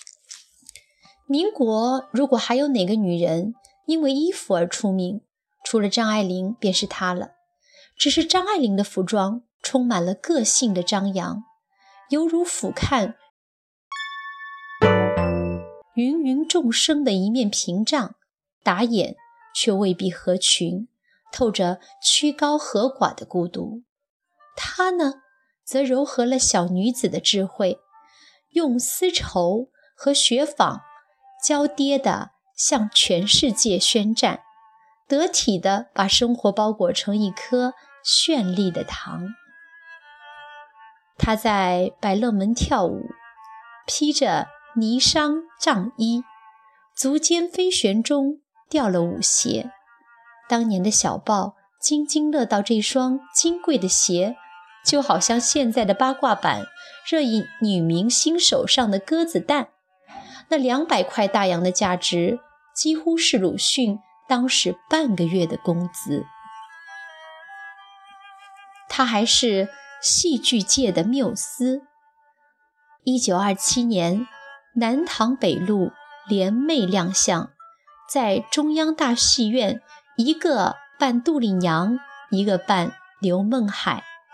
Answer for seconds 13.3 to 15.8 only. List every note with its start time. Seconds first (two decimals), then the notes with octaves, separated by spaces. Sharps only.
13.92 C#6 A6
14.82 G#2 F#3 A4 B4 D5
15.17 F2 F3 E7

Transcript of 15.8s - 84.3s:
芸芸众生的一面屏障，打眼却未必合群，透着曲高和寡的孤独。她呢，则糅合了小女子的智慧，用丝绸和雪纺交叠的。向全世界宣战，得体地把生活包裹成一颗绚丽的糖。他在百乐门跳舞，披着霓裳帐衣，足尖飞旋中掉了舞鞋。当年的小报津津乐道这双金贵的鞋，就好像现在的八卦版热议女明星手上的鸽子蛋。那两百块大洋的价值，几乎是鲁迅当时半个月的工资。他还是戏剧界的缪斯。一九二七年，南塘北路联袂亮相，在中央大戏院，一个扮杜丽娘，一个扮刘梦海，